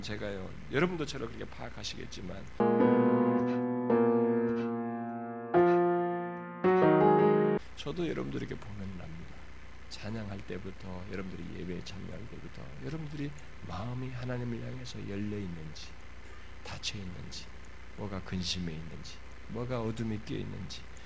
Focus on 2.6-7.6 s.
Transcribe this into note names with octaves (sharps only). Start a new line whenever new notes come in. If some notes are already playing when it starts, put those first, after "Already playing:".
Already playing: A#2 G#3 A#3
B2 B3
A#2 A#3
F3 F4
F#3 F#4
D#3 D#4
G#3 G#4
G#3 G#4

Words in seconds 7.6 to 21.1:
저도 여러분들에게 보면 납니다. 찬양할 때부터 여러분들이 예배에 참여할 때부터 여러분들이 마음이 하나님을 향해서 열려 있는지 닫혀 있는지 뭐가 근심해 있는지 뭐가 어둠에 끼어 있는지